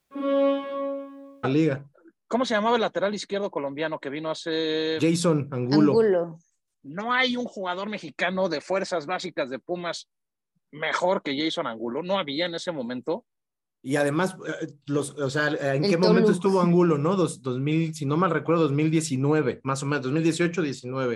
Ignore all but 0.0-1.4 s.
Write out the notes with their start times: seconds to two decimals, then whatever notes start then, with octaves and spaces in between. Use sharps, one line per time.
0.16 C#4